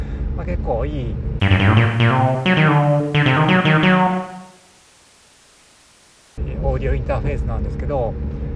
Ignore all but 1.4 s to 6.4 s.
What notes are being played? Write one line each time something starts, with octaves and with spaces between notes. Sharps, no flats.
G2
F#2
G2
A2
A#2
A#2
C3
F#3
D#3
D3
D3
C3
D#3
F#3
D#3
F#3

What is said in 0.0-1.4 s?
まあ、結構いい